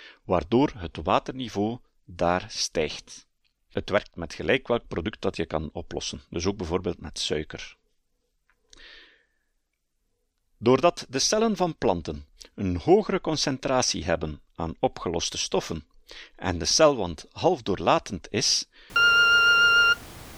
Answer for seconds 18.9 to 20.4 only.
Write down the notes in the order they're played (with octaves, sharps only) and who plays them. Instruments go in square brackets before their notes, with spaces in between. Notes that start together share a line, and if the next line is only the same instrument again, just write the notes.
[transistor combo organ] F6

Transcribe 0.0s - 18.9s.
waardoor het waterniveau daar stijgt. Het werkt met gelijk welk product dat je kan oplossen, dus ook bijvoorbeeld met suiker. Doordat de cellen van planten een hogere concentratie hebben aan opgeloste stoffen en de celwand halfdoorlatend is,